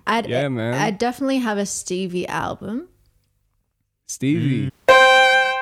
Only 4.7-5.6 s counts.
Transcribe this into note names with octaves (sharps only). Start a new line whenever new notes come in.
C5 G5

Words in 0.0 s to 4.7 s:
I'd, yeah, man. I'd definitely have a Stevie album. Stevie.